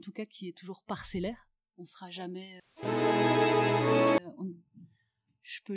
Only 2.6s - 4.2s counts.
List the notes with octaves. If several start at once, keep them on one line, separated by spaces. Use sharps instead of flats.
B2 G#3 D#4 E4 G#4 A4
C#4 E4